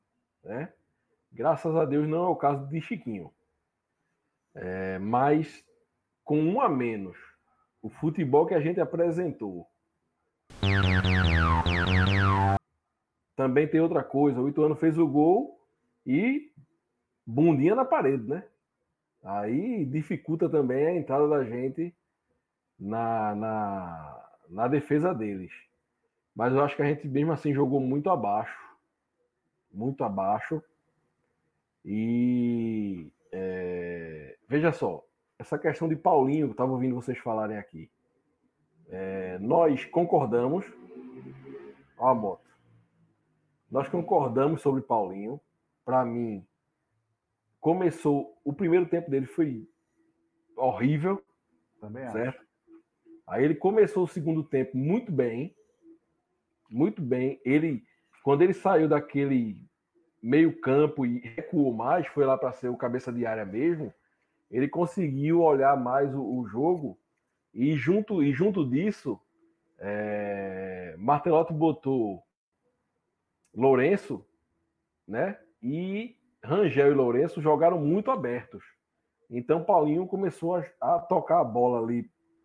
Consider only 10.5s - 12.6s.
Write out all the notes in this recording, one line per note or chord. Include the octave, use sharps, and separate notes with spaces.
G2
F#2
F#2
E2
F2
F#2
G2